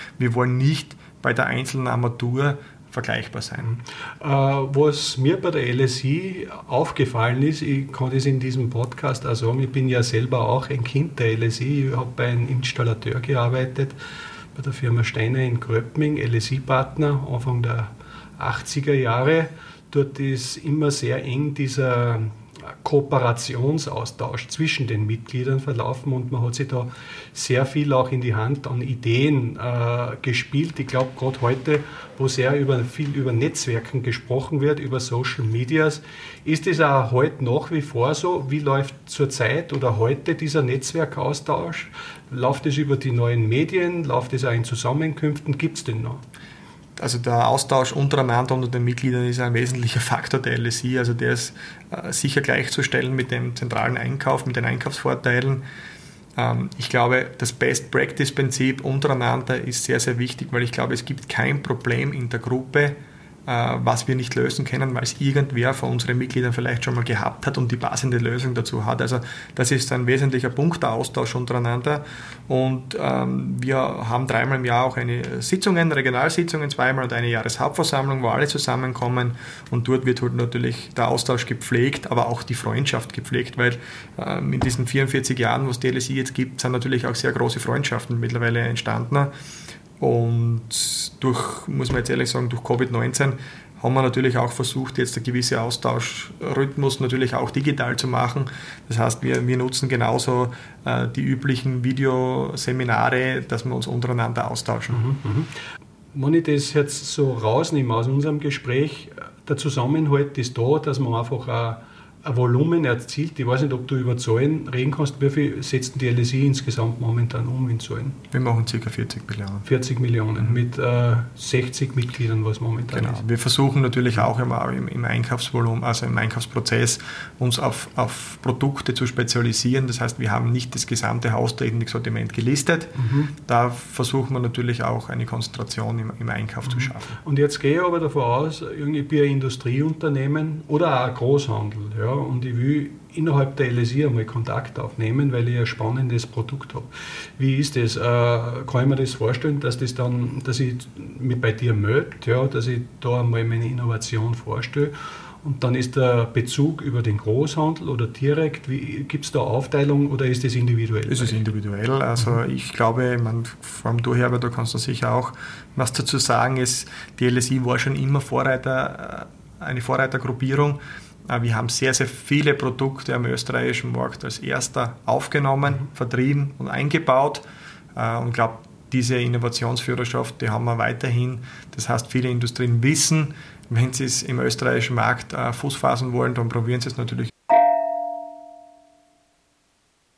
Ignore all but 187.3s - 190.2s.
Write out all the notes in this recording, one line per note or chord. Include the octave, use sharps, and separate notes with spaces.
D4 E5 F5 A#5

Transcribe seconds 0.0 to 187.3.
Wir wollen nicht bei der einzelnen Armatur vergleichbar sein. Äh, was mir bei der LSI aufgefallen ist, ich kann das in diesem Podcast auch sagen, ich bin ja selber auch ein Kind der LSI, ich habe bei einem Installateur gearbeitet, bei der Firma Steiner in Gröppming, LSI-Partner, Anfang der 80er Jahre. Dort ist immer sehr eng dieser Kooperationsaustausch zwischen den Mitgliedern verlaufen und man hat sich da sehr viel auch in die Hand an Ideen äh, gespielt. Ich glaube, gerade heute, wo sehr über, viel über Netzwerken gesprochen wird, über Social Medias, ist es auch heute nach wie vor so? Wie läuft zurzeit oder heute dieser Netzwerkaustausch? Läuft es über die neuen Medien? Läuft es auch in Zusammenkünften? Gibt es den noch? Also der Austausch untereinander unter den Mitgliedern ist ein wesentlicher Faktor der LSI. Also der ist äh, sicher gleichzustellen mit dem zentralen Einkauf, mit den Einkaufsvorteilen. Ähm, ich glaube, das Best-Practice-Prinzip untereinander ist sehr, sehr wichtig, weil ich glaube, es gibt kein Problem in der Gruppe, was wir nicht lösen können, weil es irgendwer von unseren Mitgliedern vielleicht schon mal gehabt hat und die passende Lösung dazu hat. Also das ist ein wesentlicher Punkt, der Austausch untereinander. Und ähm, wir haben dreimal im Jahr auch eine Sitzungen, Regionalsitzungen zweimal und eine Jahreshauptversammlung, wo alle zusammenkommen und dort wird halt natürlich der Austausch gepflegt, aber auch die Freundschaft gepflegt, weil ähm, in diesen 44 Jahren, was die LSI jetzt gibt, sind natürlich auch sehr große Freundschaften mittlerweile entstanden. Und durch, muss man jetzt ehrlich sagen, durch Covid-19 haben wir natürlich auch versucht, jetzt einen gewissen Austauschrhythmus natürlich auch digital zu machen. Das heißt, wir, wir nutzen genauso äh, die üblichen Videoseminare, dass wir uns untereinander austauschen. Mhm, mhm. Wenn ich das jetzt so rausnehme aus unserem Gespräch, der Zusammenhalt ist da, dass man einfach auch ein Volumen erzielt. Ich weiß nicht, ob du über Zahlen reden kannst. Wie viel setzen die LSI insgesamt momentan um in Zahlen? Wir machen ca. 40 Millionen. 40 Millionen mit äh, 60 Mitgliedern, was momentan genau. ist. Wir versuchen natürlich auch immer im, im, Einkaufsvolumen, also im Einkaufsprozess, uns auf, auf, Produkte zu spezialisieren. Das heißt, wir haben nicht das gesamte Haustechnik-Sortiment gelistet. Mhm. Da versuchen wir natürlich auch eine Konzentration im, im Einkauf mhm. zu schaffen. Und jetzt gehe ich aber davon aus, irgendwie ein Industrieunternehmen oder auch ein Großhandel. Ja, und ich will innerhalb der LSI einmal Kontakt aufnehmen, weil ich ein spannendes Produkt habe. Wie ist das? Äh, kann ich mir das vorstellen, dass das dann, dass ich mich bei dir melde, ja, dass ich da einmal meine Innovation vorstelle und dann ist der Bezug über den Großhandel oder direkt, gibt es da Aufteilung oder ist das individuell? Es ist individuell. Also mhm. ich glaube, man, vor allem du Herbert, da kannst du sicher auch was dazu sagen, ist, die LSI war schon immer Vorreiter, äh, eine Vorreitergruppierung wir haben sehr, sehr viele Produkte am österreichischen Markt als erster aufgenommen, mhm. vertrieben und eingebaut. Äh, und ich glaube, diese Innovationsführerschaft, die haben wir weiterhin. Das heißt, viele Industrien wissen, wenn sie es im österreichischen Markt äh, Fuß fassen wollen, dann probieren sie es natürlich